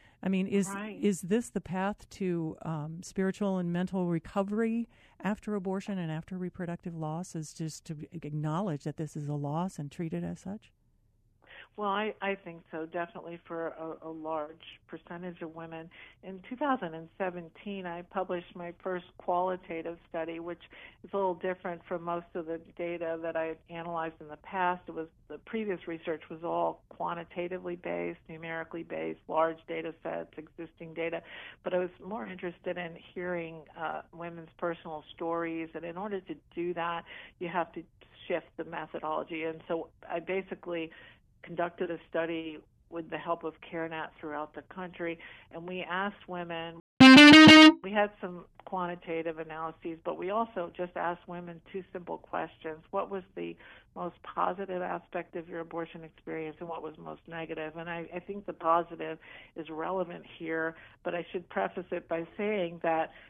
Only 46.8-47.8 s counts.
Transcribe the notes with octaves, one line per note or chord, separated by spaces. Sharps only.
C4
D4
D#4
D#4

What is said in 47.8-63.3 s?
We had some quantitative analyses, but we also just asked women two simple questions: What was the most positive aspect of your abortion experience, and what was most negative? And I, I think the positive is relevant here, but I should preface it by saying that